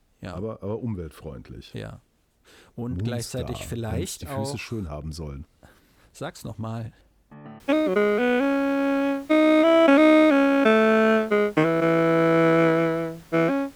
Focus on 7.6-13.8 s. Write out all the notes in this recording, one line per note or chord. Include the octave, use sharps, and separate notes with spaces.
C#4
D#4
F#3
G#3
B3
C#4
D#4
E4
C#4
D#4
C#4
A3
G#3
D#3
E3
E3
E3
C#4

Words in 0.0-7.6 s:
ja. Aber, aber umweltfreundlich. ja. Und Moonstar, gleichzeitig wenn's vielleicht die Füße auch, schön haben sollen. sag's nochmal,